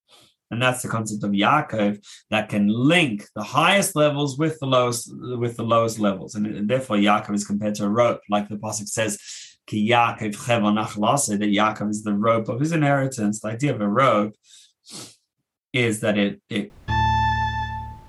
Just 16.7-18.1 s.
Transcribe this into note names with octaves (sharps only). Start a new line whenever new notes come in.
D1 A2 A5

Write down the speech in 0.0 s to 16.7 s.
And that's the concept of Yaakov that can link the highest levels with the lowest with the lowest levels, and, and therefore Yaakov is compared to a rope, like the pasuk says. Ki Yaakov that Yaakov is the rope of his inheritance. The idea of a rope is that it it